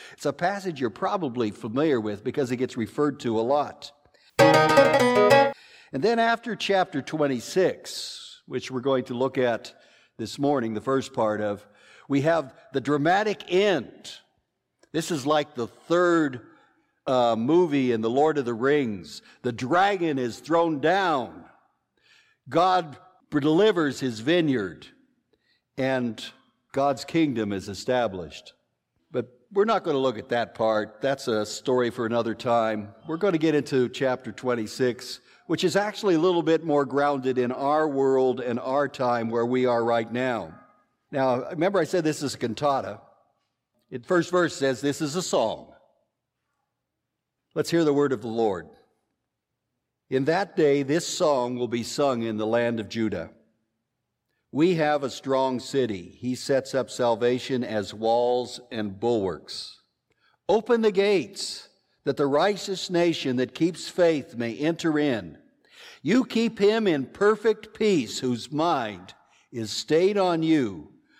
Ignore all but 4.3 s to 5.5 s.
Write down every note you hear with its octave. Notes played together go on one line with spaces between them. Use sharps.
D#3 C#4
A#3 D#4
D#3 D#4
C#4
A#3
C#4
B3
G#3
A#3 C#4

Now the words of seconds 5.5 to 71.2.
And then after chapter 26, which we're going to look at this morning, the first part of, we have the dramatic end. This is like the third uh, movie in The Lord of the Rings. The dragon is thrown down. God delivers his vineyard and God's kingdom is established. But we're not going to look at that part. That's a story for another time. We're going to get into chapter 26, which is actually a little bit more grounded in our world and our time where we are right now. Now, remember I said this is a cantata. The first verse says this is a song. Let's hear the word of the Lord. In that day, this song will be sung in the land of Judah. We have a strong city. He sets up salvation as walls and bulwarks. Open the gates that the righteous nation that keeps faith may enter in. You keep him in perfect peace whose mind is stayed on you